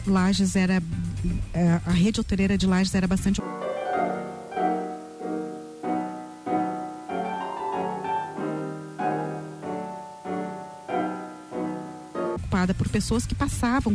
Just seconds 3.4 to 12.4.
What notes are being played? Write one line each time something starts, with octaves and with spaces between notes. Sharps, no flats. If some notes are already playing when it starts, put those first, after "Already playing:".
Already playing: F#3 A#3 D4 B4 C#5
C5 D5
G5
F#5
F#3 A#3 D4 D#5 F5
G5
F#3 A#3 D#4 E5 F#5
F#3 A#3 D#4
B2 F#3 B3 D#4
B2 F#3 B3 D#4
F#3 A3 C#4 F5 G5
G5 A5
A#5 C6
A5 B5
F#3 A3 C#4 G#5 A#5
G5 A5
D#3 G3 C4 D#4
D#3 G3 C4 D#4 F#5 G#5
F#3 A3 D4
F#3 A3 D4
B2 F#3 B3 D#4 F5 G5
B2 F#3 B3 D#4
F3 A#3 C#4 C#5 D#5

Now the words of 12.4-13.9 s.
ocupada por pessoas que passavam